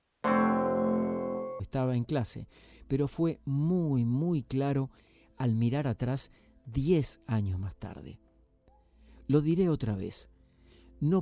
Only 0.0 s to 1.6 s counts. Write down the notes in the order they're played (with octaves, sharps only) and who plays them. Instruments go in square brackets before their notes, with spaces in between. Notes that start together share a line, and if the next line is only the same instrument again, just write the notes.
[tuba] F1 [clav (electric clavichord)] D3 C4 [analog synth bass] A3 [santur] C5 C#5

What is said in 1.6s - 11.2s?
estaba en clase, pero fue muy, muy claro al mirar atrás diez años más tarde. Lo diré otra vez, no